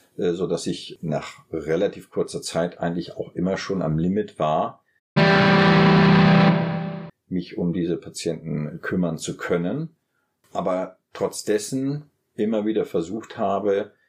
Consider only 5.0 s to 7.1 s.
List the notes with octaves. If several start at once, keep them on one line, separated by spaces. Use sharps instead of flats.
E3 G3